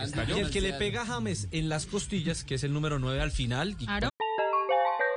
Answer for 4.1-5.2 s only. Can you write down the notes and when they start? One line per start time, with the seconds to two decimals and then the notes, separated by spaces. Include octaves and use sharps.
4.20 A4 A5 F7
4.38 G4 D#5 A#5
4.53 C#6
4.69 C5 F5 G#5
4.85 A5 C6 C#6
4.99 B4 C#5 A5 G6 A#6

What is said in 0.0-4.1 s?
y estalló. el que le pega a James en las costillas, que es el número 9 al final, y ¿Aaron?